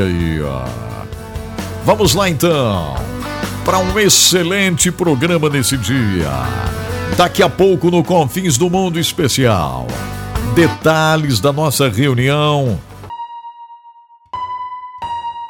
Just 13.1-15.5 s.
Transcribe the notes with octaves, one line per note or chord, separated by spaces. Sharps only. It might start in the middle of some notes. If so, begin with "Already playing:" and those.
Already playing: A#5
B5
A#5